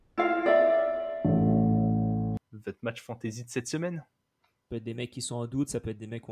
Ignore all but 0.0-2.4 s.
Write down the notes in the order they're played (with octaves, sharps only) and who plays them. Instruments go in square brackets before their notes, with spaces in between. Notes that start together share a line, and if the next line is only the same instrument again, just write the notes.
[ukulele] E4 F4 F5
D5 E5
[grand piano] A1 A2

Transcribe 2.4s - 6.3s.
votre match fantasy de cette semaine. Ça peut être des mecs qui sont en doute, ça peut être des mecs où